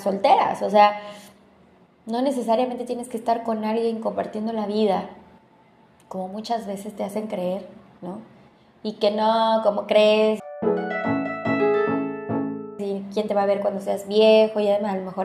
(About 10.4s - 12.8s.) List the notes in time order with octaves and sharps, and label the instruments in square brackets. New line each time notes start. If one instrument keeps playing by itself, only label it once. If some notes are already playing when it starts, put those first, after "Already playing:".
Already playing: [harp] D5 F#5
[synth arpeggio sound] F#3 A3 E4 G#4 B4
[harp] F#5
E5
[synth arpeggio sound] A2 E3 A3 C#4 [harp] E5
[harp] E5
[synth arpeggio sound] A2 E3 A3 C#4 [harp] E5
[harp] G#4
A4
[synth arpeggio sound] A2 E3 A3 C#4
A2 E3 A3 C#4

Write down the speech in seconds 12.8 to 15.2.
y quién te va a ver cuando seas viejo, y además a lo mejor